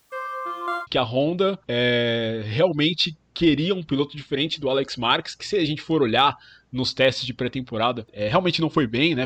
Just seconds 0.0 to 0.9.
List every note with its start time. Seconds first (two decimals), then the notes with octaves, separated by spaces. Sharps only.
0.12 C5 C6 D6
0.46 F4
0.67 F5